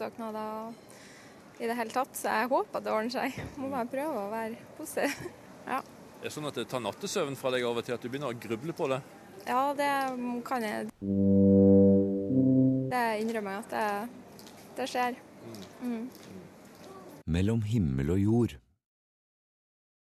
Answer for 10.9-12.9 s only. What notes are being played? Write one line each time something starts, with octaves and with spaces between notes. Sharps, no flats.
G2
C3